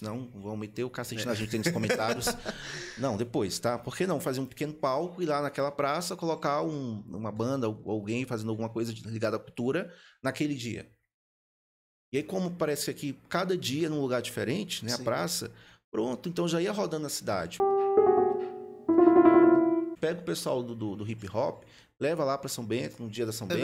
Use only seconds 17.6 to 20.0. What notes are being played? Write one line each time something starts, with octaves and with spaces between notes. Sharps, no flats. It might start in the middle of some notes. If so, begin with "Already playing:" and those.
Already playing: G4
G#4
F#4
F#4
E4
F4
E4
F4
E4
F4
E4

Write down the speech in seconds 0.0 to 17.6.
Senão vão meter o cacete é. na gente nos comentários. não, depois, tá? Por que não fazer um pequeno palco e lá naquela praça colocar um, uma banda, alguém fazendo alguma coisa ligada à cultura naquele dia? E aí, como parece que aqui, cada dia num lugar diferente, né? Sim. A praça, pronto, então já ia rodando a cidade.